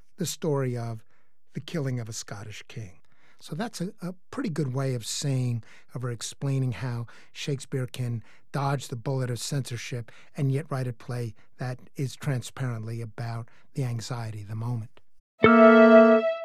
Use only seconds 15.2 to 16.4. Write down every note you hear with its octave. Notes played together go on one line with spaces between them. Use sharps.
A#3 A4 E5 E6 F6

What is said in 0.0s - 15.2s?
the story of the killing of a Scottish king. So that's a, a, pretty good way of saying, of explaining how Shakespeare can dodge the bullet of censorship and yet write a play that is transparently about the anxiety of the moment.